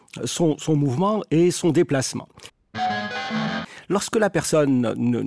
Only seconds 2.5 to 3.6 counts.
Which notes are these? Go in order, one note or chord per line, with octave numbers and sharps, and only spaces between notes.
A2 F#5
G#3
B4 G5
D#3 A3
F2